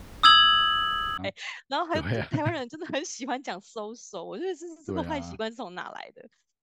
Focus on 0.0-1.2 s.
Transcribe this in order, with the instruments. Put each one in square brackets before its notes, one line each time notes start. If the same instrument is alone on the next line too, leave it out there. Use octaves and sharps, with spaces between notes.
[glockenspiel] D#6 E6 G#6 F#7